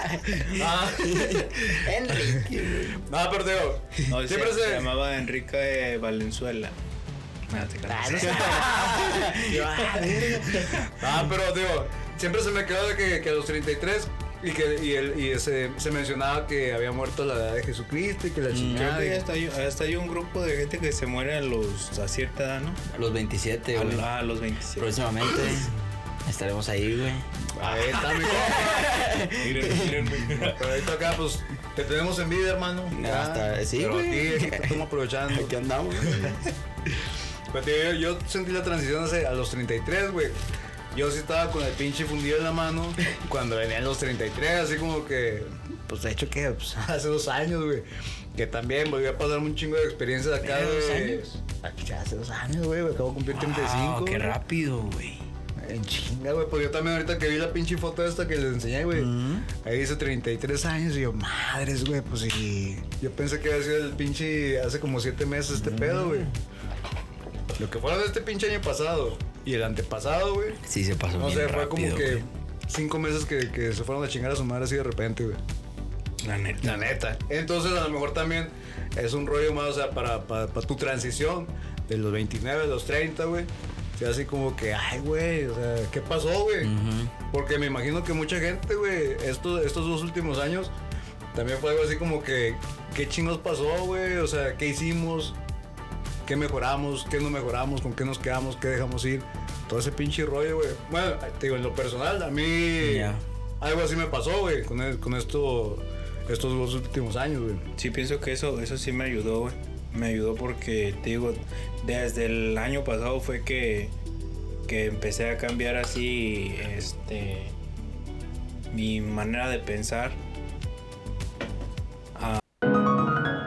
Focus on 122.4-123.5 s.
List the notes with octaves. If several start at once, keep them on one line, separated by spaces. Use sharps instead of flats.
C#3 G#3 B3 F#6
D#6
C#6
D#3 A#3 D#6
F6
F#6
G#6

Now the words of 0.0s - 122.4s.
ah, Enrique, güey. no, pero te digo, No, se, siempre se se. llamaba Enrique Valenzuela. Nada, te ah. Ah, pero te digo, siempre se me quedó de que, que a los 33 y que y el, y se, se mencionaba que había muerto a la edad de Jesucristo y que la Creo chingada. que y- ya está, hay- hasta hay un grupo de gente que se muere a los a cierta edad, ¿no? A los 27, A, güey. a los 27. Próximamente estaremos ahí, güey. Ahí está mi compa. Miren, miren. Pero ahorita acá, pues, te tenemos envidia, hermano. No, Ya, hasta- sí, pero a güey. ti, aquí te estamos aprovechando. Aquí andamos. Pues te digo, yo sentí la transición hace- a los 33, güey. Yo sí estaba con el pinche fundido en la mano cuando venían los 33, así como que, pues de hecho que pues, hace dos años, güey. Que también volví a pasarme un chingo de experiencias acá, ¿Hace dos güey. años? Hace dos años, güey, acabo de cumplir 35. Wow, qué güey. rápido, güey. En chinga, güey. Pues yo también ahorita que vi la pinche foto esta que les enseñé, güey. Ahí dice 33 años y yo, madres, güey, pues sí. Yo pensé que había sido el pinche hace como 7 meses este pedo, güey. Lo que fueron este pinche año pasado. Y el antepasado, güey. Sí, se pasó No bien sé, fue como que güey. cinco meses que, que se fueron a chingar a su madre así de repente, güey. La neta. La neta. Entonces, a lo mejor también es un rollo más, o sea, para, para, para tu transición de los 29 a los 30, güey. sea así como que, ay, güey, o sea, ¿qué pasó, güey? Porque me imagino que mucha gente, güey, estos, estos dos últimos años, también fue algo así como que, ¿qué chingos pasó, güey? O sea, ¿qué hicimos? ¿Qué mejoramos? ¿Qué no mejoramos? ¿Con qué nos quedamos? ¿Qué dejamos ir? Todo ese pinche rollo, güey. Bueno, te digo, en lo personal, a mí algo así me pasó, güey, con, el- con esto, estos dos últimos años, güey. Sí, pienso que eso, eso sí me ayudó, güey. Me ayudó porque, te digo, desde el año pasado fue que, que empecé a cambiar así, este, mi manera de pensar.